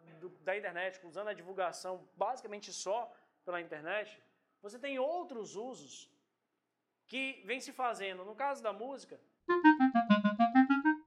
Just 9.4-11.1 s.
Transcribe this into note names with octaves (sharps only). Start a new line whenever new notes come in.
F4
D#4
C4
A#3
G#3
G#3
A#3
C4
C#4
D#4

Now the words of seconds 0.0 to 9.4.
do, da internet, usando a divulgação basicamente só pela internet, você tem outros usos que vem se fazendo, no caso da música,